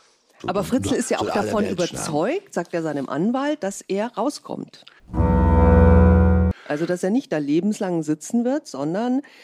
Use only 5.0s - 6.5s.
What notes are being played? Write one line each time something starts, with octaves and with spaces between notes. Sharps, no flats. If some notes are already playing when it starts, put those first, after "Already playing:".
B1 E2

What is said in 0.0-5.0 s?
Aber Fritzl ist ja auch davon überzeugt, sagt er seinem Anwalt, dass er rauskommt.